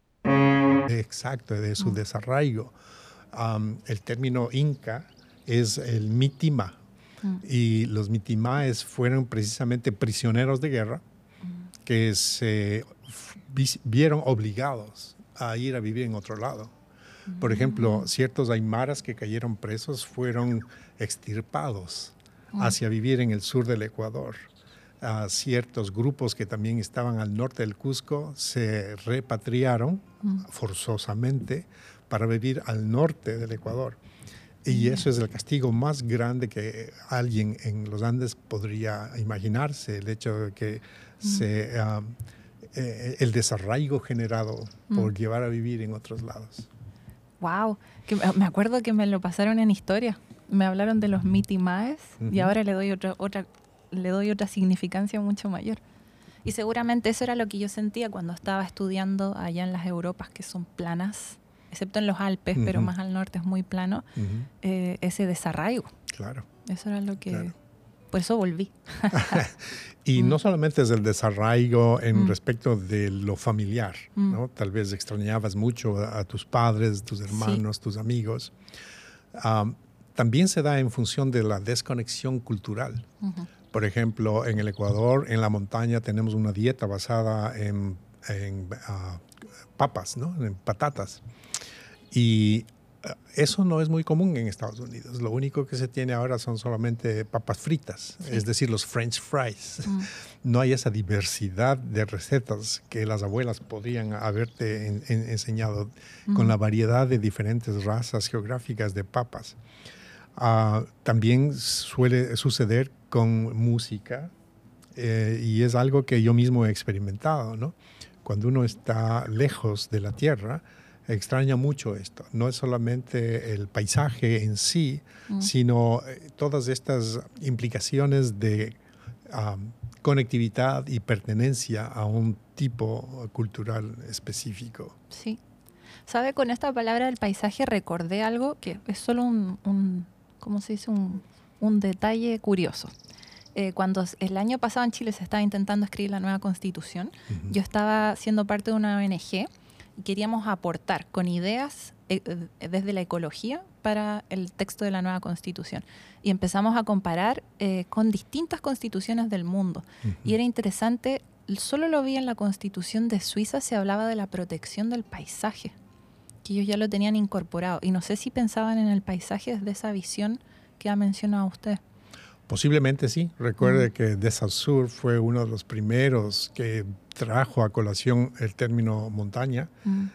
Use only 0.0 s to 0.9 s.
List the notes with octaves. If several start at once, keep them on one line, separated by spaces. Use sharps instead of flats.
C#3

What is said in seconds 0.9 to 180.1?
exacto, de su desarraigo. el término inca es el mitima. Y los mitimaes fueron precisamente prisioneros de guerra que se vieron obligados a ir a vivir en otro lado. Por ejemplo, ciertos aymaras que cayeron presos fueron extirpados hacia vivir en el sur del Ecuador. ciertos grupos que también estaban al norte del Cusco se repatriaron forzosamente para vivir al norte del Ecuador. Y eso es el castigo más grande que alguien en los Andes podría imaginarse, el hecho de que se, eh, el desarraigo generado por llevar a vivir en otros lados. Wow, que me acuerdo que me lo pasaron en historia. Me hablaron de los mitimaes y ahora le doy otra, otra, le doy otra significancia mucho mayor. Y seguramente eso era lo que yo sentía cuando estaba estudiando allá en las Europas, que son planas, excepto en los Alpes, pero más al norte es muy plano, eh, ese desarraigo. Claro. Eso era lo que... Por eso volví. y no solamente es el desarraigo en respecto de lo familiar, ¿no? Tal vez extrañabas mucho a, tus padres, tus hermanos, tus amigos. también se da en función de la desconexión cultural. Por ejemplo, en el Ecuador, en la montaña, tenemos una dieta basada en, ah, papas, ¿no? en patatas. Y eso no es muy común en Estados Unidos. Lo único que se tiene ahora son solamente papas fritas, es decir, los French fries. Mm. No hay esa diversidad de recetas que las abuelas podrían haberte enseñado con la mm. variedad de diferentes razas geográficas de papas. Ah, también suele suceder con música eh, y es algo que yo mismo he experimentado. ¿no? Cuando uno está lejos de la tierra, extraña mucho esto. No es solamente el paisaje en sí, mm. sino eh, todas estas implicaciones de conectividad y pertenencia a un tipo cultural específico. Sí. ¿Sabe? Con esta palabra del paisaje recordé algo que es solo un, ¿cómo se dice? Un, detalle curioso. Eh, cuando el año pasado en Chile se estaba intentando escribir la nueva constitución, yo estaba siendo parte de una ONG queríamos aportar con ideas eh, eh, desde la ecología para el texto de la nueva constitución. Y empezamos a comparar eh, con distintas constituciones del mundo. Y era interesante, solo lo vi en la constitución de Suiza, se hablaba de la protección del paisaje, que ellos ya lo tenían incorporado. Y no sé si pensaban en el paisaje desde esa visión que ha mencionado usted. Posiblemente sí. Recuerde mm. que de Saussure fue uno de los primeros que trajo a colación el término montaña mm.